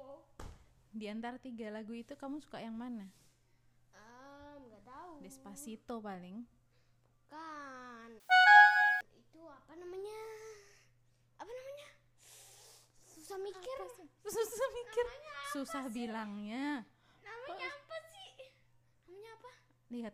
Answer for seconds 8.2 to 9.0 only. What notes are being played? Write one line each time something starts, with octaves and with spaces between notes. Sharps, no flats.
F#5
G#5